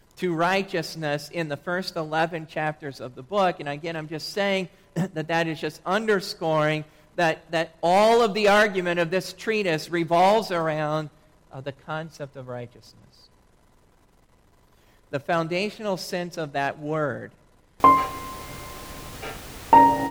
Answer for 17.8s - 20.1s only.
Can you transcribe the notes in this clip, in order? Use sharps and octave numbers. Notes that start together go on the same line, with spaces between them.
C6
A#5